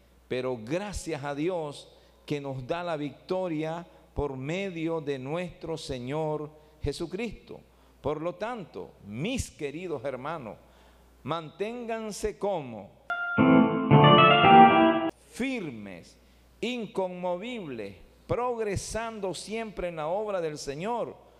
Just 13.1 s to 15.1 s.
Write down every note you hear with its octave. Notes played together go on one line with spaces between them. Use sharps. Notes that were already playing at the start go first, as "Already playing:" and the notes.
Already playing: F5
E3 A3 C4
D3 F3 A3
D5
E5
F5
E3 A#3 G4
E4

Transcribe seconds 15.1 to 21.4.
firmes inconmovibles, progresando siempre en la obra del Señor,